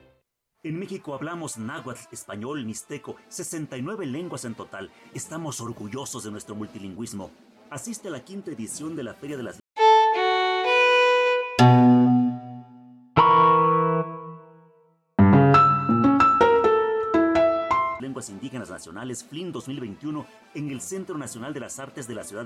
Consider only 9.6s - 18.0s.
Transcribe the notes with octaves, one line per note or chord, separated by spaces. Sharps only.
A4
F#4
B4
B2
E3 A#4 A#5 B5 C#6
G2
C#3
E6
A#2
C#4
E6
A#4
A4
E4
E5
C6